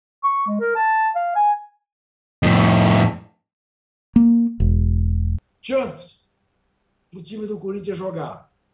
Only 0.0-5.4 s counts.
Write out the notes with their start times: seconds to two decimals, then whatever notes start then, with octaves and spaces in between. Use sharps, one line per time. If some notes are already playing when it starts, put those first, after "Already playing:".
0.24 C#6
0.47 G#3
0.60 A#4
0.76 A5
1.16 F5
1.35 G#5
2.43 F2 A2
4.16 A#3
4.60 E1